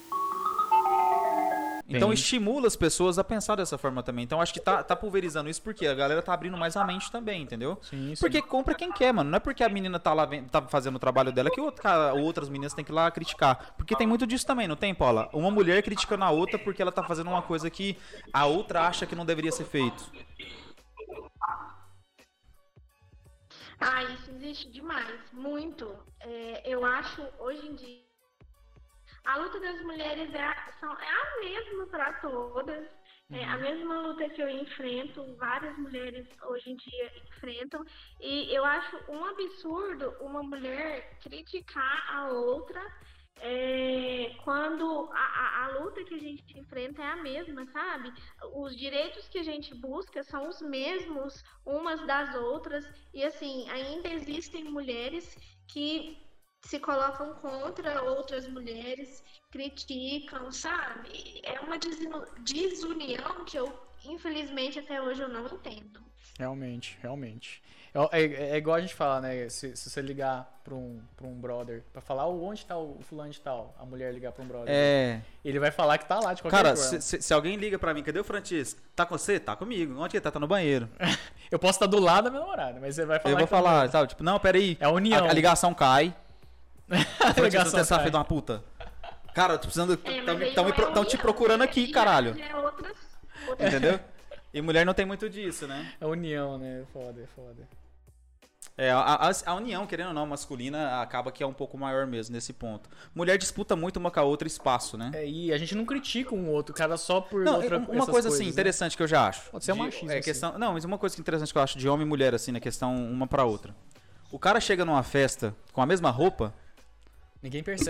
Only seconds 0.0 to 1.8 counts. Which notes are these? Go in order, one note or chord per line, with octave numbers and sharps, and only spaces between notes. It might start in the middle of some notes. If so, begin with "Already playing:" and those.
Already playing: E4
G4 C#6
F#4 D6
D#6
A4
D#6
F#4 A5
G5
F#4
F#5
G4 F5
E5
D#4
F#5
D#4 D5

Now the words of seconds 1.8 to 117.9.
Então Bem... estimula as pessoas a pensar dessa forma também. Então acho que tá, tá pulverizando isso porque a galera tá abrindo mais a mente também, entendeu? Sim, sim. Porque compra quem quer, mano. Não é porque a menina tá lá tá fazendo o trabalho dela que outra, outras meninas têm que ir lá criticar. Porque tem muito disso também, não tem, Paula? Uma mulher criticando a outra porque ela tá fazendo uma coisa que a outra acha que não deveria ser feito. Ah, isso existe demais, muito. É, eu acho hoje em dia a luta das mulheres é a, são, é a mesma para todas. É a uhum. mesma luta que eu enfrento, várias mulheres hoje em dia enfrentam, e eu acho um absurdo uma mulher criticar a outra é, quando a, a, a, luta que a gente enfrenta é a mesma, sabe? Os direitos que a gente busca são os mesmos umas das outras, e assim, ainda existem mulheres que se colocam contra outras mulheres, criticam, sabe? É uma desunião que eu, infelizmente, até hoje eu não entendo. Realmente, realmente. É, é, é igual a gente fala, né? Se, se, você ligar pra um, pra um brother pra falar oh, onde tá o fulano de tal, a mulher ligar pra um brother, é... ele vai falar que tá lá de qualquer Cara, forma. Se, se, alguém liga pra mim, cadê o Francisco? Tá com você? Tá comigo. Onde ele tá? Tá no banheiro. eu posso estar do lado da minha namorada, mas você vai falar. Eu vou falar, tá, tipo, não, peraí. É a união. A, a ligação cai. Ligação ter essa filha de uma puta. Cara, eu tô precisando. Estão é, te procurando aqui, caralho. É Entendeu? E mulher não tem muito disso, né? A união, né? Foda, foda. É, a, a, a, união, querendo ou não, masculina, acaba que é um pouco maior mesmo nesse ponto. Mulher disputa muito uma com a outra espaço, né? É, e a gente não critica um outro, cara, só por não, outra, uma coisa assim, coisas, assim, né? interessante que eu já acho. Pode ser um machismo. É, questão, assim. Não, mas uma coisa interessante que eu acho de homem e mulher, assim, na questão uma pra outra. O cara chega numa festa com a mesma roupa, Ninguém os percebe.